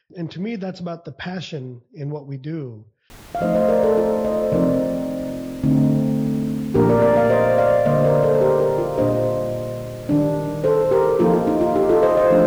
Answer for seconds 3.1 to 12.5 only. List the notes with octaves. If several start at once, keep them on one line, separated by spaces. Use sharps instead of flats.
F5
F3 A3 D#4 C5 D#5
C5 D#5
A#4 D5
A4 C5
F4 A4
C5 D#5
C3 F3 C4 D#4 A#4 D5
D3 A3 C4 D#4
A#2 F3 A#3 D4 G4 A#4
A#4 D5
A#4 D5
D5 F5
C5 D#5
D5 F5
D3 G3 A#3 C5 D#5
A#4 D5
A4 C5
G4 A#4
G4 A#4
F4
A#2 G3 A#3 D4 C5 D#5
D#3 G3 D4
A4 C5
G4 A#4
F3 A#3 D#4 F4 A4
F4
D#4
F4
D#4 G4
F4 A4
C5 D#5
C5 D#5
F3 A3 D4